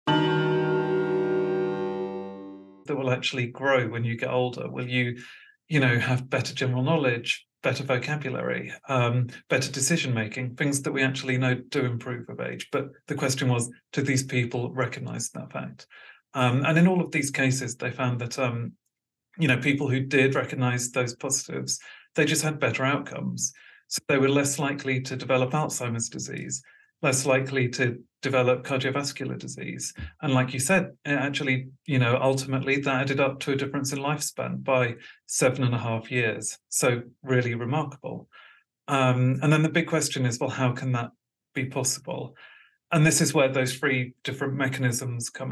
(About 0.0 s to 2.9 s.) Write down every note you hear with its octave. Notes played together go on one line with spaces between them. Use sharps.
G2 D#3 F#4 A5 F#7